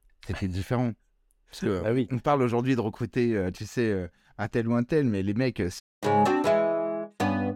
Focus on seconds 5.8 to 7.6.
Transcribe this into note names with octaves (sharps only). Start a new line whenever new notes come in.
G#2 C#3 G#3
C4 D4 F#4
E3 G#3 E4
G2 B3 C#4